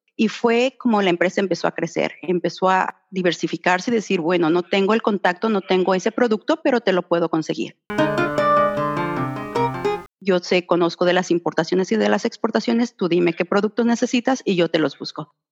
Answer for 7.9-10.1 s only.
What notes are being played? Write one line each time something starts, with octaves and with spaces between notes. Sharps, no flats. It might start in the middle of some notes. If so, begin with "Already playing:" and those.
Already playing: G#3
D3 D#4
D3 F4
G#3 D5
G#3
D3
F3
C3
G#3
C3 A#4
F3
G#4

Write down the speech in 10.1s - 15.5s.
Yo sé, conozco de las importaciones y de las exportaciones, tú dime qué productos necesitas y yo te los busco.